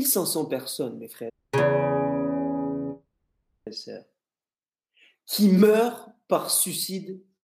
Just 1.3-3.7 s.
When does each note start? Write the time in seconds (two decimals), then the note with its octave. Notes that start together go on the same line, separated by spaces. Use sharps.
1.53 E2 C#3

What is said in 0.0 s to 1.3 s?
500 personnes, mes frères